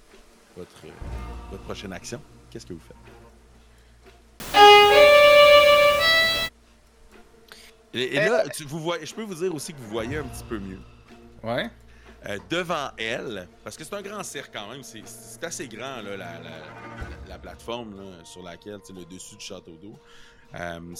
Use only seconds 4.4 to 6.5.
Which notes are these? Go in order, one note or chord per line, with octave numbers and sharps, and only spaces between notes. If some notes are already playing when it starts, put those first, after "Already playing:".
G#4
C#5 D5
E5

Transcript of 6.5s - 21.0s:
Et, et là, tu- vous voyez, je peux vous dire aussi que vous voyez un petit peu mieux. Ouais. Euh, devant elle, parce que c'est un grand cercle quand même, c'est- assez grand là, la, la- la plateforme là, sur laquelle, le dessus du château d'eau. Euh,